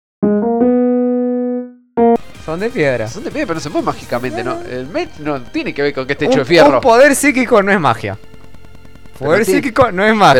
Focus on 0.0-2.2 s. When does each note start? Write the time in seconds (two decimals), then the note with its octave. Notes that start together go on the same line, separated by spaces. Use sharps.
0.23 G#3
0.42 A#3
0.61 B3
1.97 A#3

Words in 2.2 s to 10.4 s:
Son de piedra. Son de pie, pero no se mueven mágicamente, ¿no? El mech no tiene que ver con que esté hecho de fierro. Un poder psíquico no es magia. Pero Poder no tiene- psíquico no es magia.